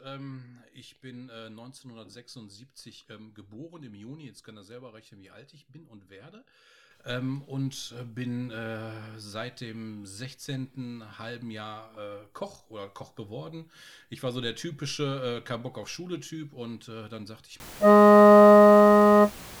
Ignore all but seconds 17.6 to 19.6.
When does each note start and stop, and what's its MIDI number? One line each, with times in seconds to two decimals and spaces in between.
17.83 19.23 56
17.83 19.23 75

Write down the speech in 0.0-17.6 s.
Ähm, ich bin äh, 1976 ähm, geboren im Juni. Jetzt kann er selber rechnen, wie alt ich bin und werde. Ähm, und bin äh, seit dem 16. halben Jahr äh, Koch oder Koch geworden. Ich war so der typische äh, kein Bock auf Schule-Typ und äh, dann sagte ich